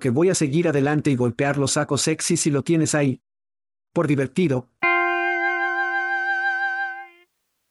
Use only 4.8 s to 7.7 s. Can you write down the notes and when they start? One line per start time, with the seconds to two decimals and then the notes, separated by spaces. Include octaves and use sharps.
4.83 F4 G5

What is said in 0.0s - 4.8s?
que voy a seguir adelante y golpear los sacos sexy si lo tienes ahí. Por divertido,